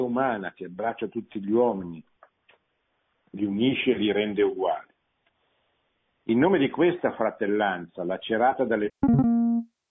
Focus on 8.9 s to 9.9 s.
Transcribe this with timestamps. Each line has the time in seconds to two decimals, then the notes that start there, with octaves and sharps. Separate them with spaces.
9.03 C#4
9.08 A#3
9.13 C#3
9.19 C4
9.24 A#3